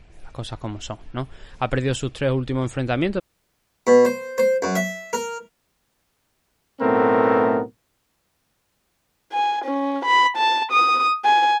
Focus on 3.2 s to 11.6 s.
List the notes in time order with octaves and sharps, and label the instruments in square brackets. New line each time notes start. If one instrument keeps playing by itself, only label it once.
[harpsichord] B2
C5
C5
F#2
E5
A#4
[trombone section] B1 A2 A3 B3 C4 A#4
[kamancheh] G#5
C#4
B5
A5
D#6
G#5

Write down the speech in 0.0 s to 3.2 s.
Las cosas como son, ¿no? Ha perdido sus tres últimos enfrentamientos.